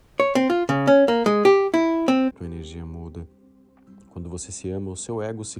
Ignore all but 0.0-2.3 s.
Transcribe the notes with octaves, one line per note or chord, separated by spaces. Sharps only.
C#5
C4
F4
C#3
C#4
A#3
G#3
G4
E4
C4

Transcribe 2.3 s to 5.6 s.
tua energia muda. Quando você se ama, o seu ego se